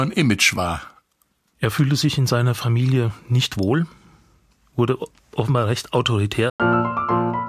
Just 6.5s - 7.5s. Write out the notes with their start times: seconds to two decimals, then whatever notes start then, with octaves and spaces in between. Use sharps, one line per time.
6.60 A#2 F3 F6
6.73 E6
6.85 C6
6.97 D6
7.09 A#2 F3 C6
7.34 B5